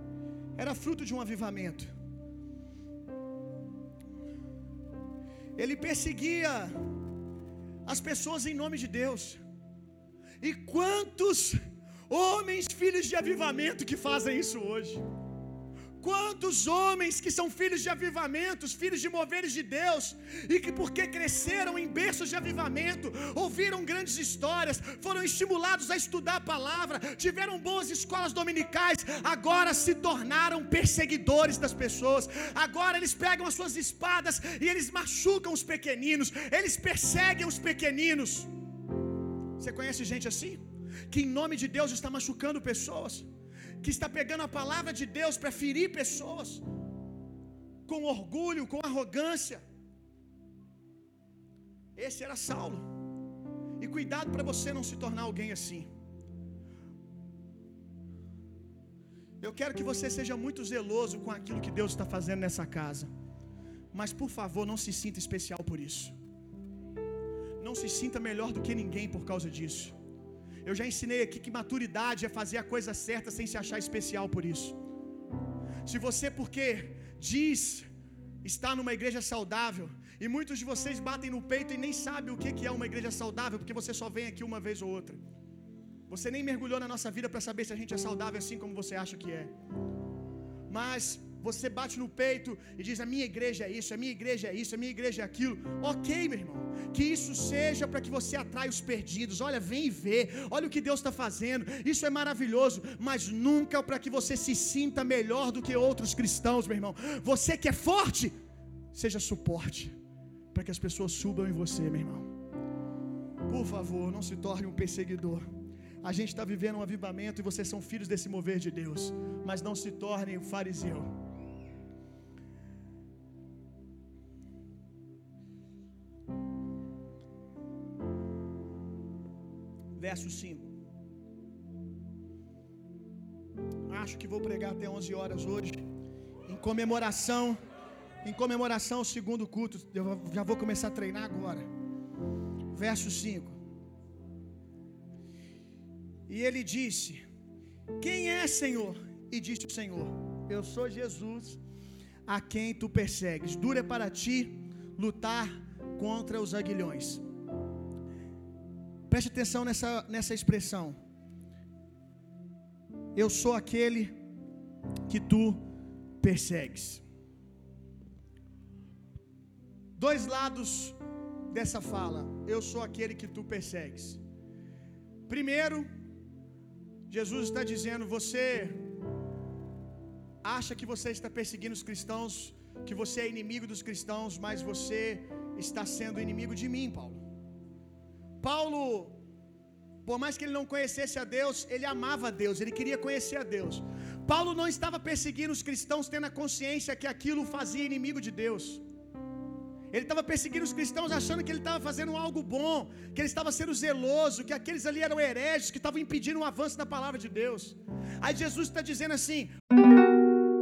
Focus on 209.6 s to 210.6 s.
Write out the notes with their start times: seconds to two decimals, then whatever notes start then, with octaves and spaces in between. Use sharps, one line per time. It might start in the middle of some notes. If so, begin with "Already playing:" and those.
209.70 B3
209.77 G4
209.84 B3
209.90 A#4
209.97 F#4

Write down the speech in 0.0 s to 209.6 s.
era fruto de um avivamento. Ele perseguia as pessoas em nome de Deus. E quantos homens, filhos de avivamento, que fazem isso hoje? Quantos homens que são filhos de avivamentos, filhos de moveres de Deus, e que porque cresceram em berços de avivamento, ouviram grandes histórias, foram estimulados a estudar a palavra, tiveram boas escolas dominicais, agora se tornaram perseguidores das pessoas. Agora eles pegam as suas espadas e eles machucam os pequeninos, eles perseguem os pequeninos. Você conhece gente assim? Que em nome de Deus está machucando pessoas que está pegando a palavra de Deus para ferir pessoas, com orgulho, com arrogância. Esse era Saulo. E cuidado para você não se tornar alguém assim. Eu quero que você seja muito zeloso com aquilo que Deus está fazendo nessa casa. Mas por favor, não se sinta especial por isso. Não se sinta melhor do que ninguém por causa disso. Eu já ensinei aqui que maturidade é fazer a coisa certa sem se achar especial por isso. Se você, porque diz estar numa igreja saudável, e muitos de vocês batem no peito e nem sabem o que é uma igreja saudável, porque você só vem aqui uma vez ou outra. Você nem mergulhou na nossa vida para saber se a gente é saudável assim como você acha que é. Mas você bate no peito e diz: A minha igreja é isso, a minha igreja é isso, a minha igreja é aquilo. Ok, meu irmão. Que isso seja para que você atraia os perdidos. Olha, vem e vê. Olha o que Deus está fazendo. Isso é maravilhoso. Mas nunca para que você se sinta melhor do que outros cristãos, meu irmão. Você que é forte, seja suporte. Para que as pessoas subam em você, meu irmão. Por favor, não se torne um perseguidor. A gente está vivendo um avivamento e vocês são filhos desse mover de Deus. Mas não se tornem um fariseu. Verso 5. Acho que vou pregar até 11 horas hoje, em comemoração, em comemoração ao segundo culto. Eu já vou começar a treinar agora. Verso 5. E ele disse: Quem é, Senhor? E disse o Senhor: Eu sou Jesus, a quem tu persegues. Dura para ti lutar contra os aguilhões. Preste atenção nessa, nessa expressão. Eu sou aquele que tu persegues. Dois lados dessa fala. Eu sou aquele que tu persegues. Primeiro, Jesus está dizendo: Você acha que você está perseguindo os cristãos, que você é inimigo dos cristãos, mas você está sendo inimigo de mim, Paulo. Paulo, por mais que ele não conhecesse a Deus, ele amava a Deus, ele queria conhecer a Deus. Paulo não estava perseguindo os cristãos tendo a consciência que aquilo fazia inimigo de Deus. Ele estava perseguindo os cristãos achando que ele estava fazendo algo bom, que ele estava sendo zeloso, que aqueles ali eram hereges, que estavam impedindo o avanço da palavra de Deus. Aí Jesus está dizendo assim: